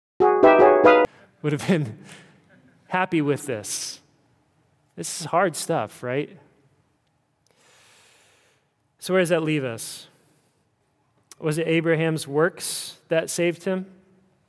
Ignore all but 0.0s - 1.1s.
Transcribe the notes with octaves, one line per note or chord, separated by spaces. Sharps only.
F#4 G#4
D#4 G4 B4 E5
F#4 G#4 C#5
D#4 B4 F5 D#6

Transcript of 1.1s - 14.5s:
would have been happy with this? This is hard stuff, right? So, where does that leave us? Was it Abraham's works that saved him?